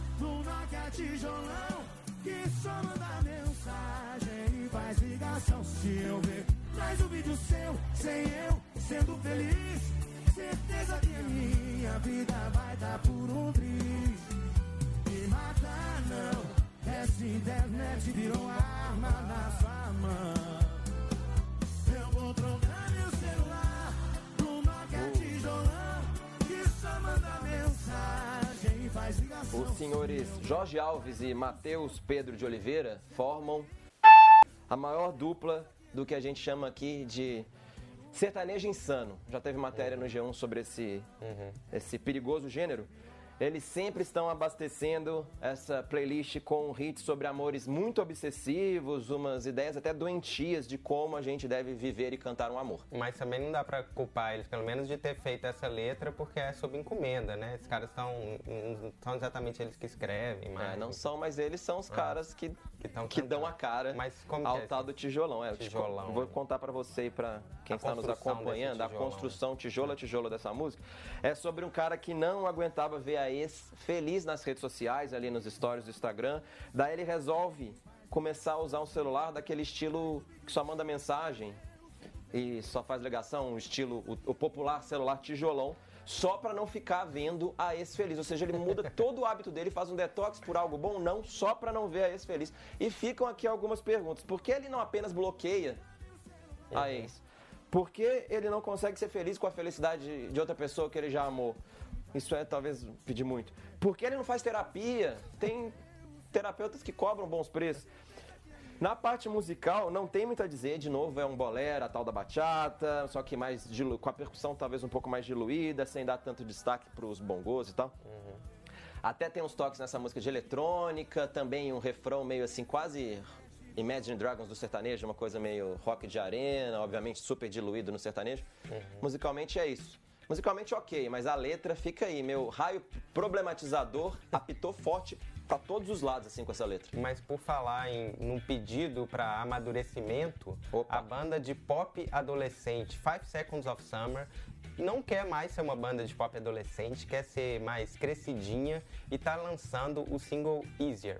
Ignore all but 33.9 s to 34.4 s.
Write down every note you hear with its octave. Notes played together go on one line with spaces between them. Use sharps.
A5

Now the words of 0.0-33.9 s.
no Nokia tijolão Que só manda mensagem e faz ligação Se eu ver, traz um vídeo seu, sem eu, sendo feliz Certeza que a minha vida vai dar por um triz Internet virou arma na sua mão. Eu vou trocar meu celular oh. que só manda mensagem e faz ligação. Os senhores Jorge Alves e Matheus Pedro de Oliveira formam